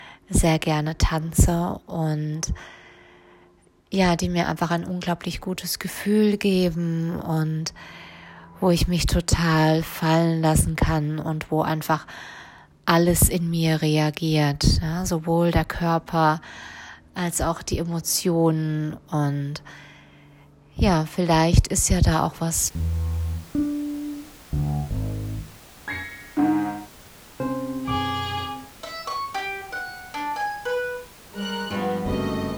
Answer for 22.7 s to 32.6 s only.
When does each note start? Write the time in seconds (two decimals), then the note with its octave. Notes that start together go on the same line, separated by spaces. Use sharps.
22.75 E2
23.55 D4
24.53 D2
24.90 G#1
25.88 G#6 A#6 C7 C#7
26.37 G#2 D3 D#3
27.40 C3 C4 C#4 C5
27.87 F#2 B2 D#3 G#4 D6
28.83 E5
29.07 C#6
29.34 G4
29.72 F#5
30.14 D4
30.36 G#5
30.65 B4
31.33 G3 G#3 A#4 F#6
31.71 G2 F3 B3
32.06 F#1 F#2 C3 E3 A3 D#5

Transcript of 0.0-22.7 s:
sehr gerne tanze und ja, die mir einfach ein unglaublich gutes Gefühl geben und wo ich mich total fallen lassen kann und wo einfach alles in mir reagiert, ja, sowohl der Körper als auch die Emotionen und ja, vielleicht ist ja da auch was